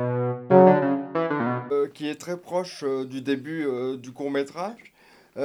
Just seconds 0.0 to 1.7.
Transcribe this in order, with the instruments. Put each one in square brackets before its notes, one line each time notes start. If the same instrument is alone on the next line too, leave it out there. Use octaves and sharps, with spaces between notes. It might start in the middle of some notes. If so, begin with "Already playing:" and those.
Already playing: [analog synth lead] B2
[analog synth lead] C#3 [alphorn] F#3
[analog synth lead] D3
C#3
E3
D3
A#2
B2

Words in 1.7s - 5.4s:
qui est très proche du début du court métrage,